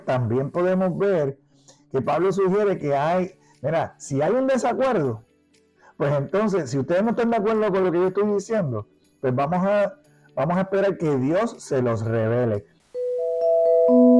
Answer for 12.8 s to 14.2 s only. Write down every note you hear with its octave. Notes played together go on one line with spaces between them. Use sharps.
B4
E5
E5
B4
B3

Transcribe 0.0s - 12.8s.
también podemos ver que Pablo sugiere que hay, mira, si hay un desacuerdo, pues entonces, si ustedes no están de acuerdo con lo que yo estoy diciendo, pues vamos a, vamos a esperar que Dios se los revele.